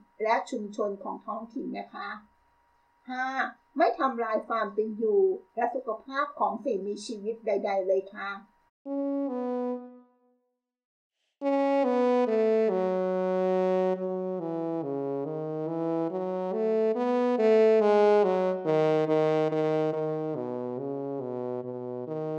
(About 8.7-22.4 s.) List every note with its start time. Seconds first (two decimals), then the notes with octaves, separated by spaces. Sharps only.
8.86 C#4
9.29 B3
11.42 C#4
11.84 B3
12.27 A3
12.70 F#3
13.97 F#3
14.40 E3
14.83 C#3
15.25 D#3
15.68 E3
16.10 F#3
16.53 A3
16.95 B3
17.39 A3
17.81 G#3
18.24 F#3
18.66 D#3
19.08 D#3
19.52 D#3
19.93 D#3
20.36 B2
20.79 C#3
21.21 B2
21.64 B2
22.07 D#3